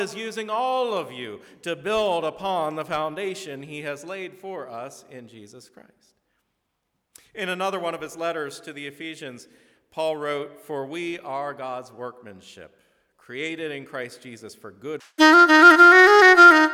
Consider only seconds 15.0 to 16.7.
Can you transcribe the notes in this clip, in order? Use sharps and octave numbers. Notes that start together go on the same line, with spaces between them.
D#4
F4
D#4
F4
D#4
F4
F#4
G#4
F#4
F4
D#4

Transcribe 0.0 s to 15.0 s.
is using all of you to build upon the foundation he has laid for us in Jesus Christ. In another one of his letters to the Ephesians, Paul wrote, For we are God's workmanship, created in Christ Jesus for good